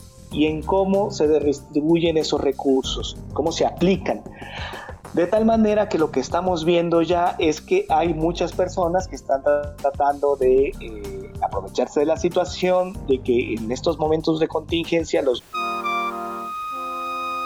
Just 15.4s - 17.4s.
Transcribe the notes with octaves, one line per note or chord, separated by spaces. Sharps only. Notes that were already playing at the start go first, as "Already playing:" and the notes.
G3 A#3 F4 D#6
D6
D#6
C4 F4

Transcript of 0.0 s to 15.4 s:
y en cómo se redistribuyen esos recursos, cómo se aplican. De tal manera que lo que estamos viendo ya es que hay muchas personas que están tratando de eh, aprovecharse de la situación, de que en estos momentos de contingencia los